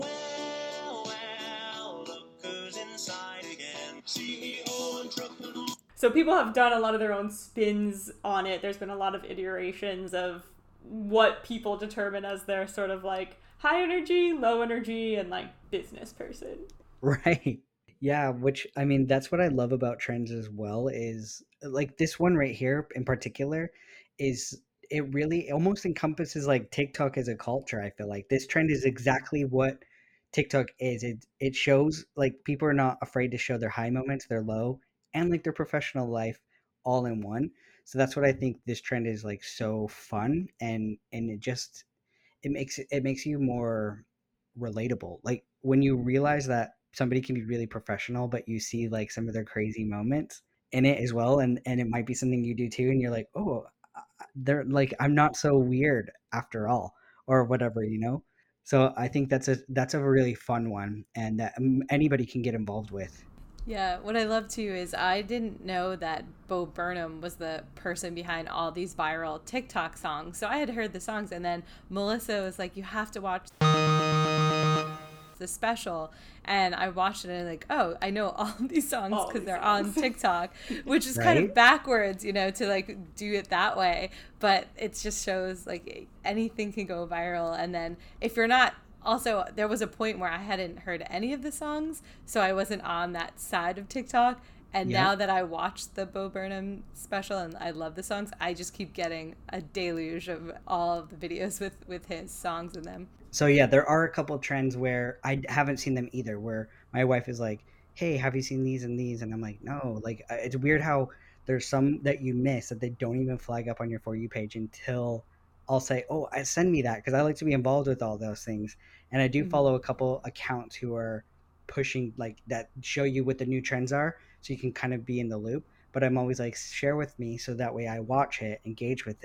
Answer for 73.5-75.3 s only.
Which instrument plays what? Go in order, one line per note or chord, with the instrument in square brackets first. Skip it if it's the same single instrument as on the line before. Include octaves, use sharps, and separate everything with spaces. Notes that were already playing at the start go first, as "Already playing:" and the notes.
[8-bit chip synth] D#3 D#6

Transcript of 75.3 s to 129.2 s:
the special," and I watched it and like, "Oh, I know all these songs because they're songs. on TikTok," which is right? kind of backwards, you know, to like do it that way. But it just shows like anything can go viral, and then if you're not also there was a point where i hadn't heard any of the songs so i wasn't on that side of tiktok and yep. now that I watched the Bo Burnham special and I love the songs, I just keep getting a deluge of all of the videos with with his songs in them. So yeah, there are a couple trends where I haven't seen them either. Where my wife is like, "Hey, have you seen these and these?" And I'm like, "No." Like it's weird how there's some that you miss that they don't even flag up on your for you page until I'll say, "Oh, send me that," because I like to be involved with all those things. And I do mm-hmm. follow a couple accounts who are pushing like that show you what the new trends are so you can kind of be in the loop. But i'm always like share with me so that way i watch it engage with